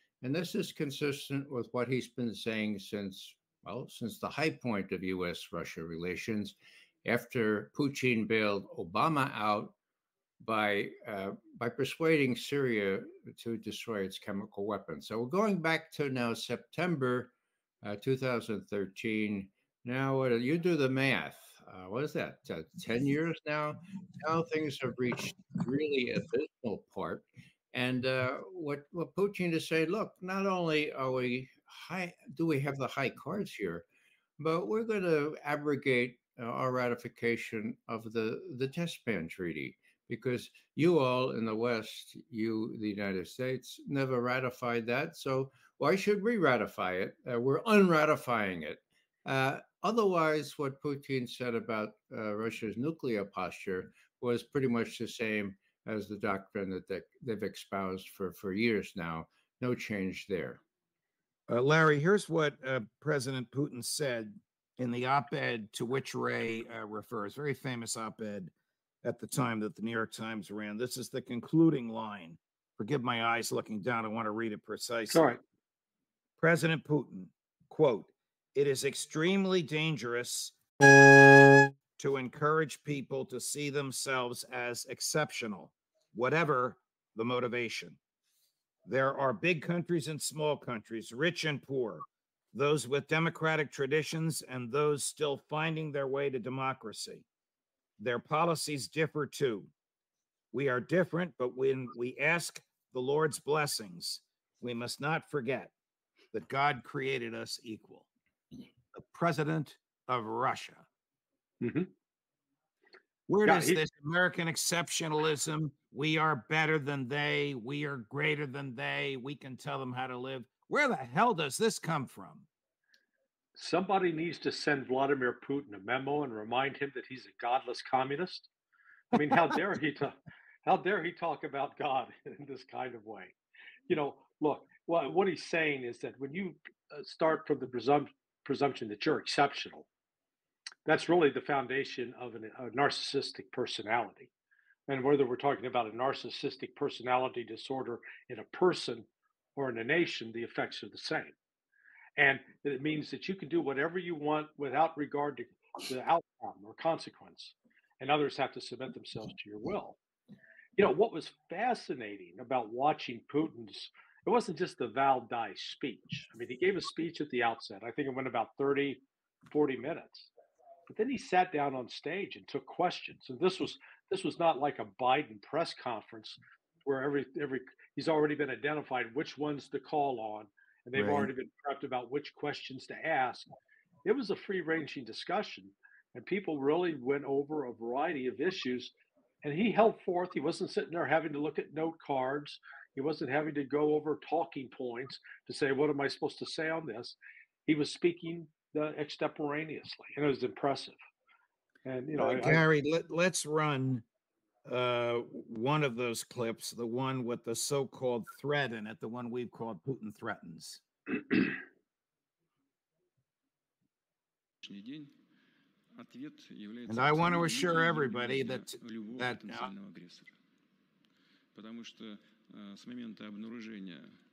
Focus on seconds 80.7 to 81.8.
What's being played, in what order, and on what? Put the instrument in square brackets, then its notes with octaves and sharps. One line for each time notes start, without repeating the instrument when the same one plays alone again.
[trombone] C#3 [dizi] G#5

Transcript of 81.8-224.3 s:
to encourage people to see themselves as exceptional, whatever the motivation. There are big countries and small countries, rich and poor, those with democratic traditions and those still finding their way to democracy. Their policies differ too. We are different, but when we ask the Lord's blessings, we must not forget that God created us equal. The president of Russia. Mm-hmm. Where yeah, does he, this American exceptionalism, we are better than they, we are greater than they, we can tell them how to live, where the hell does this come from? Somebody needs to send Vladimir Putin a memo and remind him that he's a godless communist. I mean, how dare he to how dare he talk about God in this kind of way? You know, look, what, what he's saying is that when you uh, start from the presum- presumption that you're exceptional, that's really the foundation of an, a narcissistic personality. and whether we're talking about a narcissistic personality disorder in a person or in a nation, the effects are the same. And it means that you can do whatever you want without regard to the outcome or consequence, and others have to submit themselves to your will. You know, what was fascinating about watching Putin's, it wasn't just the Valdai speech. I mean, he gave a speech at the outset. I think it went about 30, 40 minutes. But then he sat down on stage and took questions. And this was this was not like a Biden press conference where every every he's already been identified which ones to call on and they've right. already been prepped about which questions to ask. It was a free-ranging discussion and people really went over a variety of issues and he held forth he wasn't sitting there having to look at note cards. He wasn't having to go over talking points to say what am i supposed to say on this? He was speaking uh, extemporaneously and it was impressive. And you know uh, gary I, let, let's run uh, one of those clips the one with the so-called threat in it the one we've called putin threatens And I want to assure everybody that, that Потому что с момента обнаружения